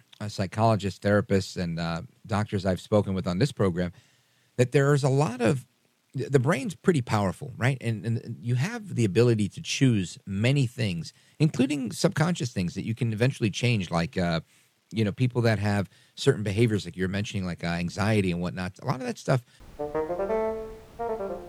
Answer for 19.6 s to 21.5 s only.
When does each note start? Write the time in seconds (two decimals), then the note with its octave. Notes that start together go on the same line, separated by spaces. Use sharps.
19.79 D3
19.94 D#3
20.09 F3
20.19 G3
20.29 A3
21.00 A#3
21.09 A3
21.19 G3
21.29 F3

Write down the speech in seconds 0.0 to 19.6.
psychologists, therapists, and uh, doctors I've spoken with on this program that there's a lot of the brain's pretty powerful, right? And, and you have the ability to choose many things, including subconscious things that you can eventually change, like uh, you know people that have certain behaviors, like you're mentioning, like uh, anxiety and whatnot. A lot of that stuff